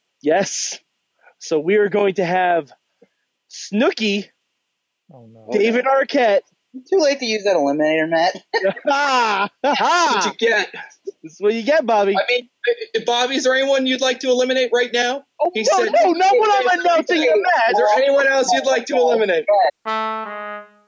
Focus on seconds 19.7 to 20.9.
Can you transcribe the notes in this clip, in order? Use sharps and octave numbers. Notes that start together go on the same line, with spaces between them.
A3
G#3